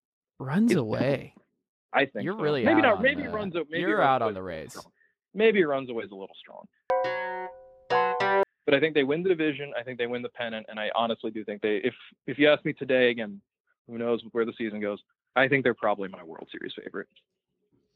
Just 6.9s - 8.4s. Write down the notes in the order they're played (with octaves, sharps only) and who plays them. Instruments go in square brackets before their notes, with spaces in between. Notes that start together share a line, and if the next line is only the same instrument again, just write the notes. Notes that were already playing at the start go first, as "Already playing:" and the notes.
Already playing: [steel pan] C5 F#5 B5
[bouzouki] F#3
[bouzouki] F#3 [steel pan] B4 F#5 A5 C6
[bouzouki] G3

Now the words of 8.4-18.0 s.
but I think they win the division. I think they win the pennant, and I honestly do think they. If if you ask me today, again, who knows where the season goes? I think they're probably my World Series favorite.